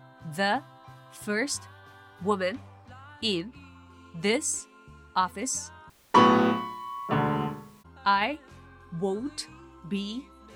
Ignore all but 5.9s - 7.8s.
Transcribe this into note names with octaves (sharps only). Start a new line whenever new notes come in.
A#1 A2 F#3 B3 B5 C#6
E1 D2 D3